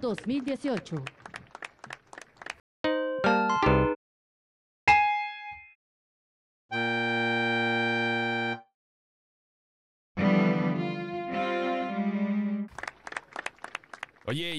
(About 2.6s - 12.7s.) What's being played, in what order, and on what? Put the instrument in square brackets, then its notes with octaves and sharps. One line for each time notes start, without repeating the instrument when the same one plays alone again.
[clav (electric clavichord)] D#4 [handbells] C5
[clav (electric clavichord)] G3 A#3 [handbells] A5 F6
[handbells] C6
[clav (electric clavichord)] C2 G4 [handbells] D#4 G#4 B4
[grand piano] G#5 C7 D#7 E7
[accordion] A#2 G5
[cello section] D3 E3 F3 G3 B3
F4
G3 C4 F4
G3 G#3